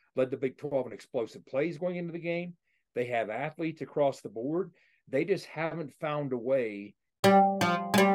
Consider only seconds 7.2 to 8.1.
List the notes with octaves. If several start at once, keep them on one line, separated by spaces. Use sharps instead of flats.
G3
F3
G#3
G3